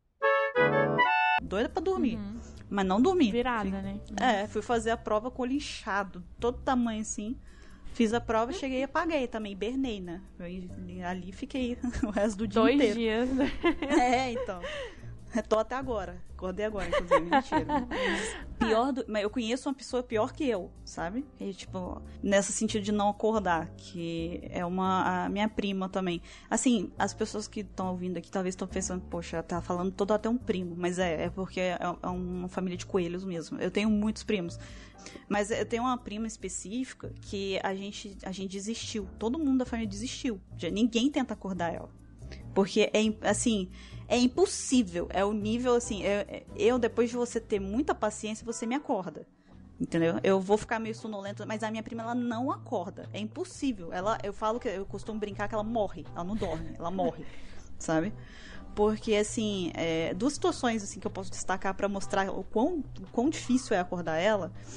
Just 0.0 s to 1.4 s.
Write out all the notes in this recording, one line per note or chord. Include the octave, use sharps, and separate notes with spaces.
A4 C#5
E2 D3 A3 D4 G#4 B4
A4 C#5
B5
F#5 A5